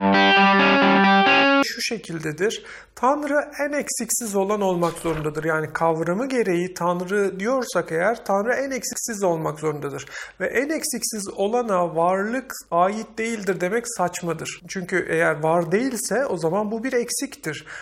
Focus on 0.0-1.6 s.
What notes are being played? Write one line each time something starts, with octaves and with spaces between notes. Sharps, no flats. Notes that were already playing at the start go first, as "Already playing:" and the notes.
Already playing: G2
G4
G3
C#4
G3
G4
C#4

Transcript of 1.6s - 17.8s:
şu şekildedir. Tanrı en eksiksiz olan olmak zorundadır. Yani kavramı gereği Tanrı diyorsak eğer Tanrı en eksiksiz olmak zorundadır. Ve en eksiksiz olana varlık ait değildir demek saçmadır. Çünkü eğer var değilse o zaman bu bir eksiktir.